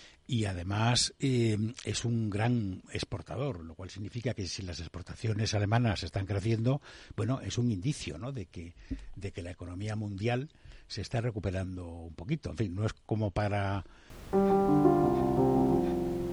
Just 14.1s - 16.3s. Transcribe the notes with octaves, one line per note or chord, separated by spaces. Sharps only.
G3
G3
D3
F4
C2
C2
C3
C2
F3